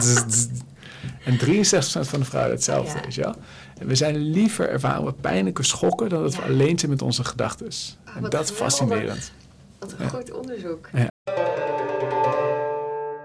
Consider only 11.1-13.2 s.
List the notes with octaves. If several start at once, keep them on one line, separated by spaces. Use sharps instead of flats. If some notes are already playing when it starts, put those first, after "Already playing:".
G3
F3
D#3
D3
D3
C3
D3
C3
D3
C3
D3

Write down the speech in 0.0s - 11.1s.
Zzz, zzz. En 63% van de vrouwen hetzelfde, Ja. weet je wel. En we zijn liever ervaren we pijnlijke schokken dan dat we alleen zijn met onze gedachten. Oh, en dat is fascinerend. Wat een Ja. goed onderzoek.